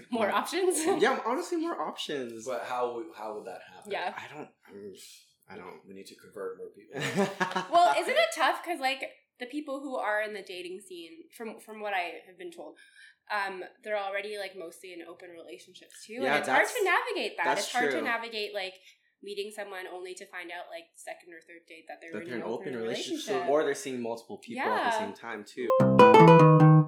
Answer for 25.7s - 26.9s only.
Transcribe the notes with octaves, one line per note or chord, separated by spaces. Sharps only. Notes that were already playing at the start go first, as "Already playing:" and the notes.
Already playing: C5
C2
A2 B4
A4
E3
B4
D#3
D#3